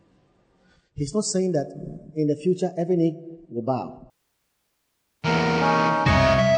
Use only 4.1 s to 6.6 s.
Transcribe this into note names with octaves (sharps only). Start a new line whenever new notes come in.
E2 E3 A#3 A#4
C#4 D#4
C2 F2 B2 F#4 C#5 D#5 E5 C#6
E5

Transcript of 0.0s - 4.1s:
He's not saying that in the future every knee will bow.